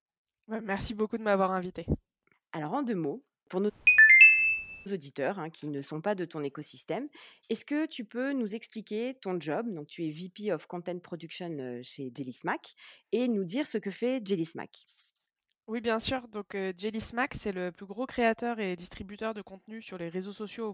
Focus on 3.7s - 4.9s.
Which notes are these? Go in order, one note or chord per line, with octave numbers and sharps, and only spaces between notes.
D#7
A6
C7
E7